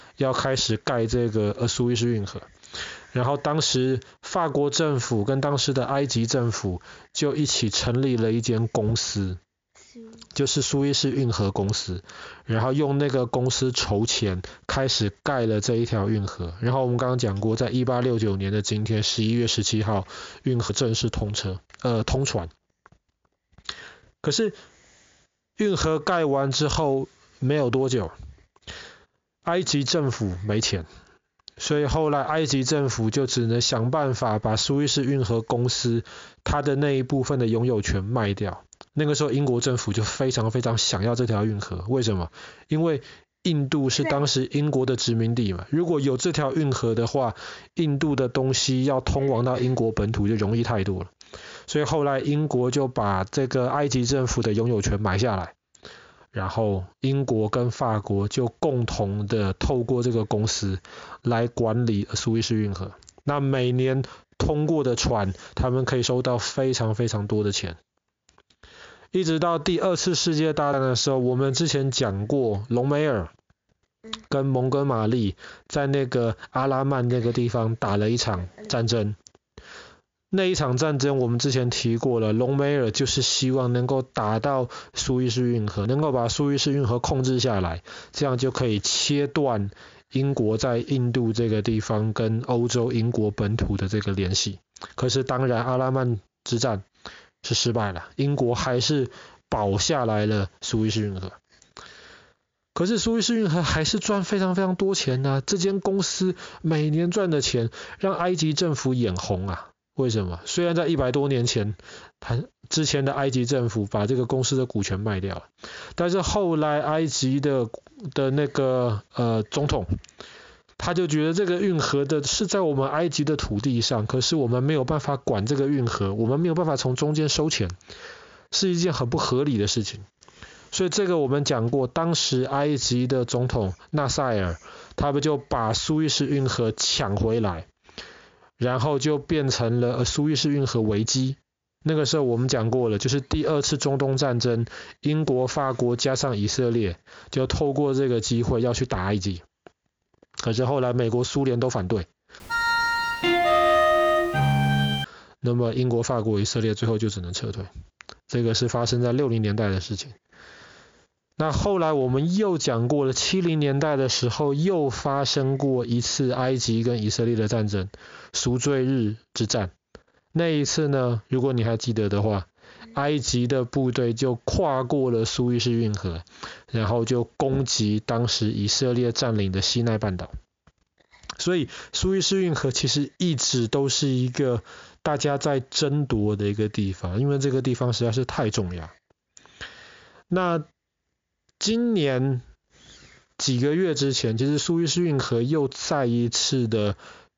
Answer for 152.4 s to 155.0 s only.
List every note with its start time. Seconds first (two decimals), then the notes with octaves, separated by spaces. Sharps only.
152.50 A#5 F6
153.24 F4
153.45 D#5
154.34 C#2 G5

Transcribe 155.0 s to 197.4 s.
那么英国、法国、以色列最后就只能撤退。这个是发生在六零年代的事情。那后来我们又讲过了，七零年代的时候又发生过一次埃及跟以色列的战争——赎罪日之战。那一次呢，如果你还记得的话，埃及的部队就跨过了苏伊士运河，然后就攻击当时以色列占领的西奈半岛。所以苏伊士运河其实一直都是一个大家在争夺的一个地方，因为这个地方实在是太重要。那今年几个月之前，其实苏伊士运河又再一次的。